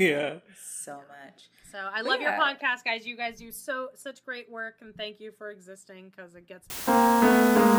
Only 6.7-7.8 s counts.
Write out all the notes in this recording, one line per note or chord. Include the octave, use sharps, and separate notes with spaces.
A#3 C4
A3 B3
G#3 A#3